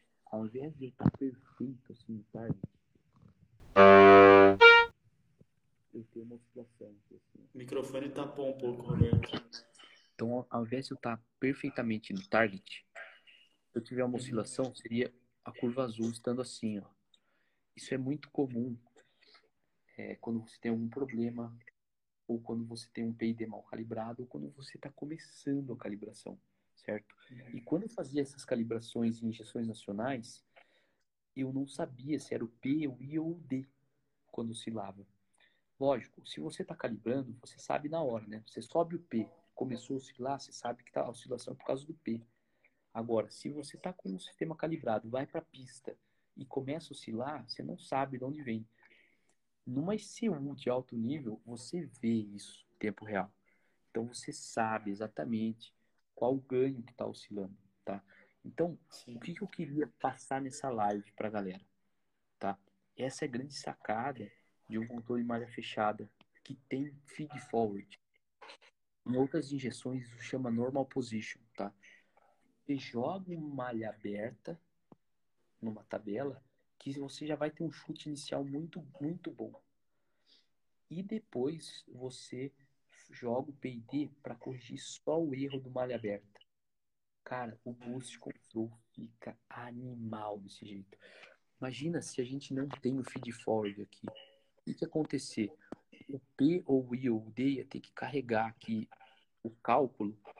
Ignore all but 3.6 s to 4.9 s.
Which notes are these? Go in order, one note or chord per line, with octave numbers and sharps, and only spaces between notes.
G2
A#4